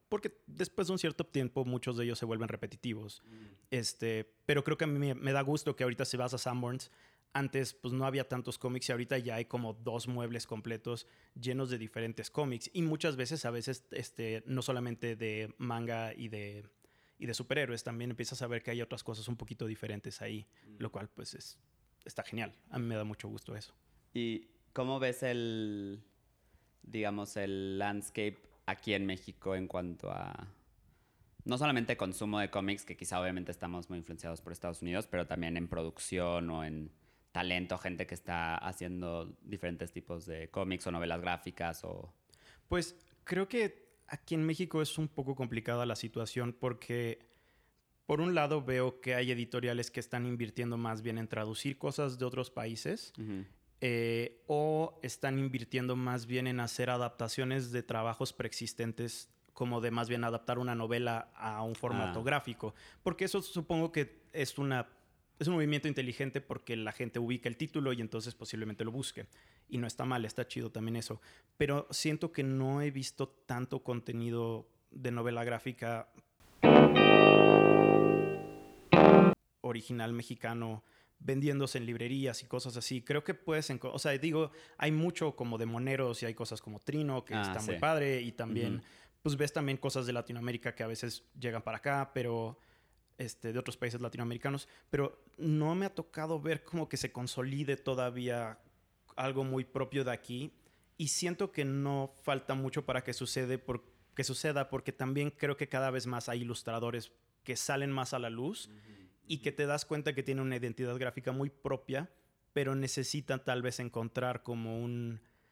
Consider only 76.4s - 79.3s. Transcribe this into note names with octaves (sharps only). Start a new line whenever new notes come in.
D2 D#3 A3 B3
G#1 G4 D#5
D#2 F3 G3